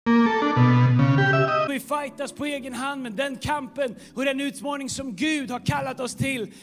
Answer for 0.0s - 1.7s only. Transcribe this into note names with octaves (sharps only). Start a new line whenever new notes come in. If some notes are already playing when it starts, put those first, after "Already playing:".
A#3
A4
D4
B2
C#3
G4
E5
D#5